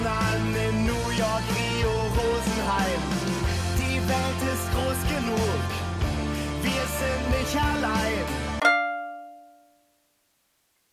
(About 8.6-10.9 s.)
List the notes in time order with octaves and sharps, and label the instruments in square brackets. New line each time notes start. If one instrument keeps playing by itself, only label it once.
[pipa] D4 F5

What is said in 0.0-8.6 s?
an in New York, Rio, Rosenheim. Die Welt ist groß genug, wir sind nicht allein.